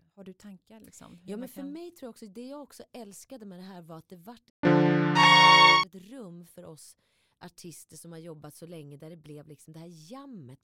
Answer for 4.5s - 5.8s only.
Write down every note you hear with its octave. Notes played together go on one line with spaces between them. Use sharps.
D3 F3 D4
A#5 C#6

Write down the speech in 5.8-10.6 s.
ett rum för oss artister som har jobbat så länge där det blev liksom det här jammet.